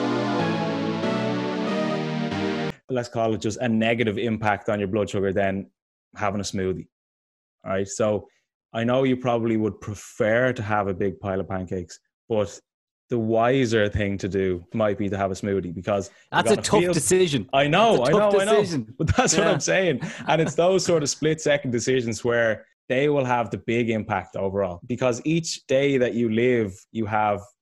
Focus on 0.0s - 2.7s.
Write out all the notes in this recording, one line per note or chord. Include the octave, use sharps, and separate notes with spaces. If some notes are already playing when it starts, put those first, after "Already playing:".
Already playing: B2 G#3 B3 D4 F4
G#2 E3 A3 C#4 G#5
B2 F#3 A3 D4 E5
D#3 G3 A#3 D#5
G2 D#3 G3 A#3